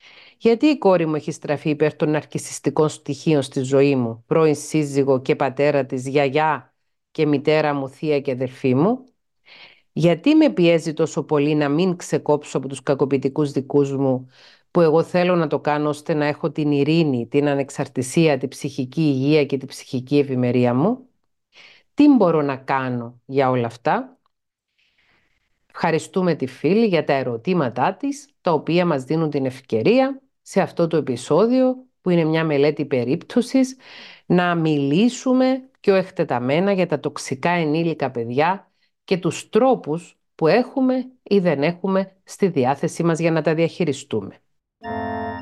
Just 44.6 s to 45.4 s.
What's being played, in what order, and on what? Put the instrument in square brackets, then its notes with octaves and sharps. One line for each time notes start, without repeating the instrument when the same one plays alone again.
[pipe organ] F2 A#5 A6 [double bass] G#2 C4 [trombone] A3 [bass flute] F5